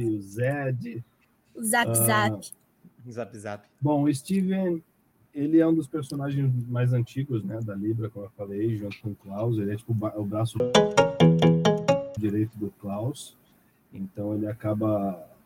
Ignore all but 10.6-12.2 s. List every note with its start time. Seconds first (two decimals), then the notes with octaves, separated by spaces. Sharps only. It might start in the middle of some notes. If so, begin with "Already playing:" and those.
Already playing: B2
10.75 G#3 B4
10.98 C#4 A#4
11.20 E2
11.42 E2
11.65 G#3
11.89 C#4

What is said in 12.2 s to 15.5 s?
direito do Klaus. Então ele acaba,